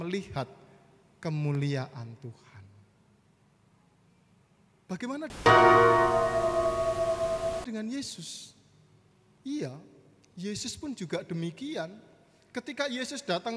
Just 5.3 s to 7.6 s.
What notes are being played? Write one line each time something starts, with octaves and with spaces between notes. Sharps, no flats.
A#2 F4 F#4 A#4 D#5 E5 F#5